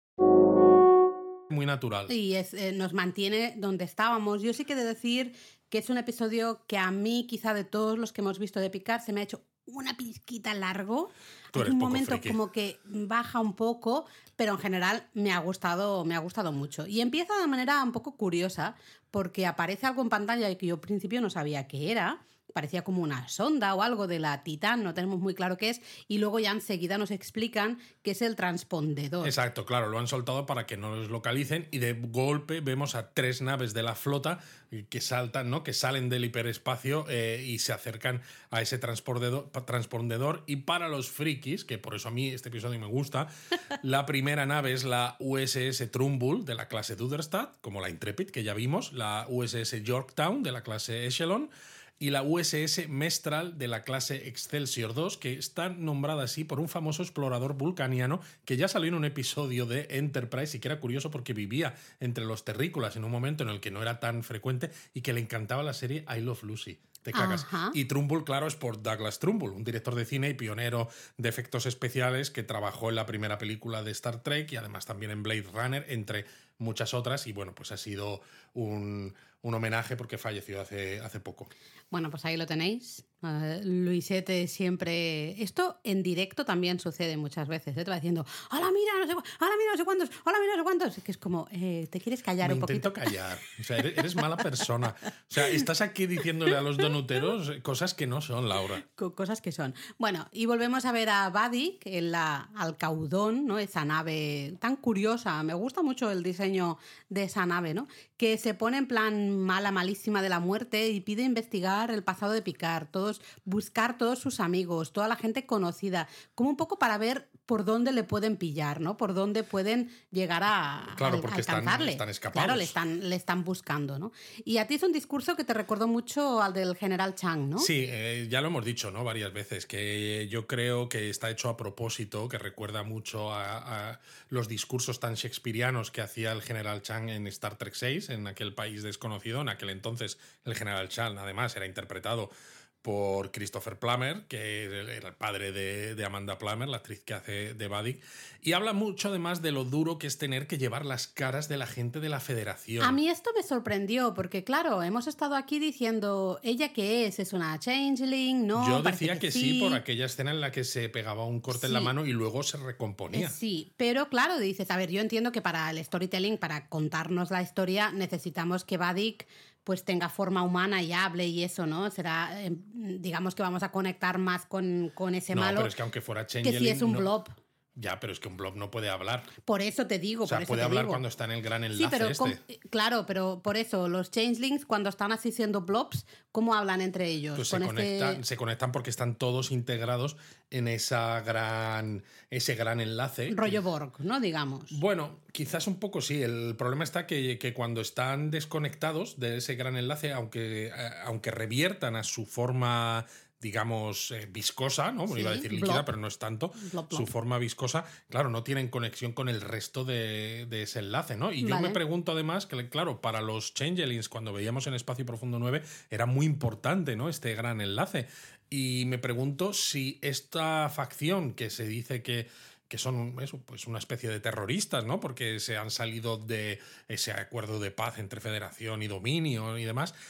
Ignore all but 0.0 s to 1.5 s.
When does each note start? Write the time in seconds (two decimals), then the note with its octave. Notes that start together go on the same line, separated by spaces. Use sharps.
0.19 G#1 G#2 D#3 F#3 F#4
0.55 F#4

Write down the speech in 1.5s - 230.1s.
muy natural. Y es, eh, nos mantiene donde estábamos. Yo sí que he de decir que es un episodio que a mí, quizá de todos los que hemos visto de Picard, se me ha hecho una pizquita largo. Tú eres un poco momento friki. como que baja un poco, pero en general me ha gustado, me ha gustado mucho. Y empieza de manera un poco curiosa, porque aparece algo en pantalla que yo al principio no sabía qué era. Parecía como una sonda o algo de la Titán, no tenemos muy claro qué es, y luego ya enseguida nos explican que es el transpondedor. Exacto, claro, lo han soltado para que no los localicen y de golpe vemos a tres naves de la flota que saltan, ¿no? Que salen del hiperespacio eh, y se acercan a ese transpondedor, transpondedor. Y para los frikis, que por eso a mí este episodio me gusta, la primera nave es la USS Trumbull de la clase Duderstadt, como la Intrepid que ya vimos, la USS Yorktown de la clase Echelon y la USS Mestral de la clase Excelsior 2, que está nombrada así por un famoso explorador vulcaniano que ya salió en un episodio de Enterprise y que era curioso porque vivía entre los terrícolas en un momento en el que no era tan frecuente y que le encantaba la serie I Love Lucy. te cagas. Ajá. Y Trumbull, claro, es por Douglas Trumbull, un director de cine y pionero de efectos especiales que trabajó en la primera película de Star Trek y además también en Blade Runner, entre muchas otras. Y bueno, pues ha sido un, un homenaje porque falleció hace, hace poco. Bueno, pues ahí lo tenéis. Uh, Luisete siempre. Esto en directo también sucede muchas veces. ¿eh? Te va diciendo, hola, mira, no sé, hola, mira, no sé cuántos, hola, mira, no sé cuántos. Que es como, eh, ¿te quieres callar Me un poquito? intento callar. O sea, eres, eres mala persona. O sea, estás aquí diciéndole a los donuteros cosas que no son, Laura. Co- Cosas que son. Bueno, y volvemos a ver a Vadik en la Alcaudón, ¿no? Esa nave tan curiosa. Me gusta mucho el diseño de esa nave, ¿no? Que se pone en plan mala, malísima de la muerte y pide investigar el pasado de Picard, todos, buscar todos sus amigos, toda la gente conocida, como un poco para ver por dónde le pueden pillar, ¿no? Por dónde pueden llegar a, Claro, a- porque están- alcanzarle. están escapados. Claro, le están, le están buscando, ¿no? Y a ti es un discurso que te recordó mucho al del general Chang, ¿no? Sí, eh, ya lo hemos dicho, ¿no? Varias veces, que yo creo que está hecho a propósito, que recuerda mucho a, a los discursos tan shakespearianos que hacía el general Chang en Star Trek VI, en aquel país desconocido. En aquel entonces, el general Chang, además, era interpretado por Christopher Plummer, que era el padre de, de Amanda Plummer, la actriz que hace de Buddy, y habla mucho además de lo duro que es tener que llevar las caras de la gente de la federación. A mí esto me sorprendió porque, claro, hemos estado aquí diciendo, ¿ella qué es? ¿Es una changeling? No, Yo decía que, sí. por aquella escena en la que se pegaba un corte en la mano y luego se recomponía. Eh, Sí, pero claro, dices, a ver, yo entiendo que para el storytelling, para contarnos la historia, necesitamos que Vadik pues tenga forma humana y hable y eso, ¿no? Será, eh, digamos que vamos a conectar más con, con ese no, malo pero es que aunque fuera que Changeling... si es un no- blob. Ya, pero es que un blob no puede hablar. Por eso te digo, O sea, por eso puede hablar digo. cuando está en el gran Sí, enlace pero este. claro, pero por eso los changelings cuando están así siendo blobs, ¿cómo hablan entre ellos? Pues se este- conectan, se conectan porque están todos integrados en esa gran, ese gran enlace. rollo Borg, ¿no? Digamos. Bueno, quizás un poco sí. El problema está que, que cuando están desconectados de ese gran enlace, aunque, eh, aunque reviertan a su forma, digamos, eh, viscosa, ¿no? Sí, Iba a decir líquida, blob. pero no es tanto. Blob, blob. Su forma viscosa, claro, no tienen conexión con el resto de, de ese enlace, ¿no? Y yo me pregunto además que, claro, para los Changelings, cuando veíamos en Espacio Profundo 9, era muy importante, ¿no? Este gran enlace. Y me pregunto si esta facción que se dice que que son eso, pues una especie de terroristas, ¿no? Porque se han salido de ese acuerdo de paz entre Federación y Dominio y demás,